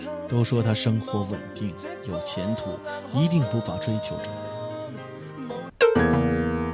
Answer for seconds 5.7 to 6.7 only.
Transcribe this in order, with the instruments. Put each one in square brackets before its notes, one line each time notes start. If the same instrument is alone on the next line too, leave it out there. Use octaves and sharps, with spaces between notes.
[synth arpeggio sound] A4 A#4 C5
[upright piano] E2 A#3 G#6
[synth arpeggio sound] C#3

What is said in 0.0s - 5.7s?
都说他生活稳定有前途，一定不乏追求者。